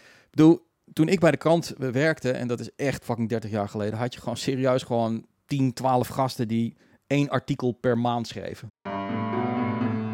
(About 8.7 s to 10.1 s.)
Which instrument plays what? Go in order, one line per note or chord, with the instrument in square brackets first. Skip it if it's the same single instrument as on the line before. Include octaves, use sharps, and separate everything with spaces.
[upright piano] G2
A2
B2
A2
A2